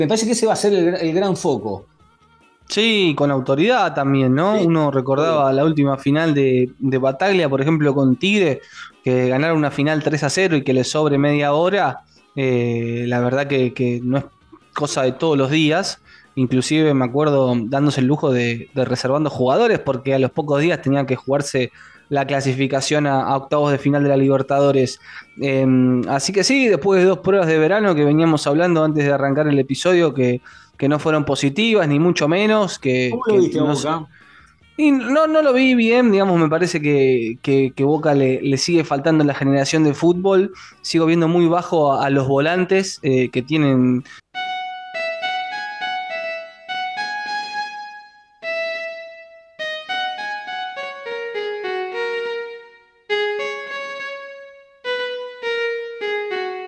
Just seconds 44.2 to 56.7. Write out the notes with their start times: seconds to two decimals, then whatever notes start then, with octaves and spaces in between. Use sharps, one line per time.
44.35 F#5
44.94 E5
45.22 F#5
45.52 G#5
45.81 F#5
46.10 E5
46.69 F#5
46.97 G#5
47.27 G#5
48.43 E5
49.59 D#5
49.89 F#5
50.18 G#5
50.47 F#5
50.77 C#5
51.06 A#4
51.35 G#4
51.64 F#4
51.93 A#4
53.10 G#4
53.39 C#5
53.68 C#5
54.85 B4
55.43 A#4
56.01 G#4
56.31 F#4